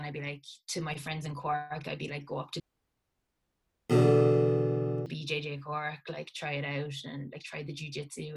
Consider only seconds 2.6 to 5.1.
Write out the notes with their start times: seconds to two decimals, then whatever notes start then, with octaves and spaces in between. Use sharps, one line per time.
3.90 E2 B2 D3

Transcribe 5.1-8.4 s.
BJJ Cork, like try it out and like try the jujitsu.